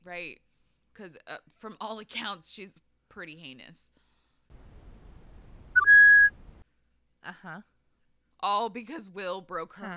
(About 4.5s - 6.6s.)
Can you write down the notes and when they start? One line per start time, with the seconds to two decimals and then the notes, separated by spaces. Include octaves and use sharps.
5.76 F#6
5.81 D6
5.86 G#6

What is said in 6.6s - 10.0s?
Uh huh. All because Will broke her Huh.